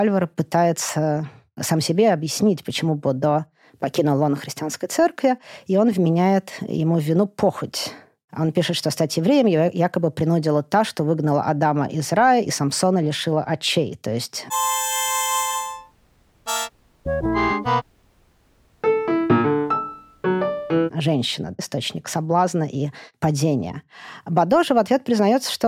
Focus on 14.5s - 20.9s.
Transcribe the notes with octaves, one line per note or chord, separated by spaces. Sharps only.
C5 A5 C6
A#3 E5 A5
D#2 C#5
A#1 A3 E4
G4 G#4 C6
G#3 D4
B2 A#3 B3 B5
A4
E4
A#2
D3
E6
F#3
D5
E3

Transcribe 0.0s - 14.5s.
Альвара пытается сам себе объяснить, почему Бодо покинул лоно христианской церкви, и он вменяет ему вину похоть он пишет, что стать евреем якобы принудила та, что выгнала Адама из рая и Самсона лишила очей, то есть